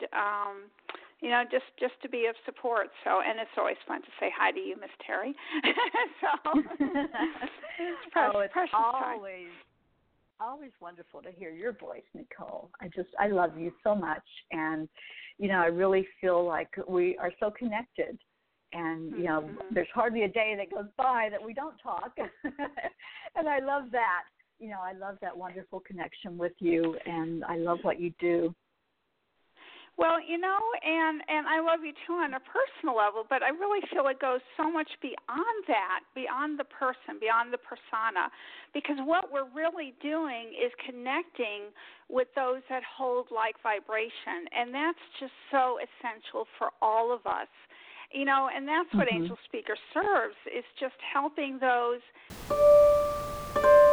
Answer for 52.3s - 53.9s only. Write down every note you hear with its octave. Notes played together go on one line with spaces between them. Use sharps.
D5
D5
C5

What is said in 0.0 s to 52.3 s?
Um, you know, just just to be of support. So, and it's always fun to say hi to you, Miss Terry. so, it's precious, oh, it's precious always time. always wonderful to hear your voice, Nicole. I just I love you so much, and you know, I really feel like we are so connected. And you know, mm-hmm. there's hardly a day that goes by that we don't talk, and I love that. You know, I love that wonderful connection with you, and I love what you do well, you know, and and I love you too on a personal level, but I really feel it goes so much beyond that, beyond the person, beyond the persona, because what we're really doing is connecting with those that hold like vibration, and that's just so essential for all of us. You know, and that's what mm-hmm. Angel Speaker serves is just helping those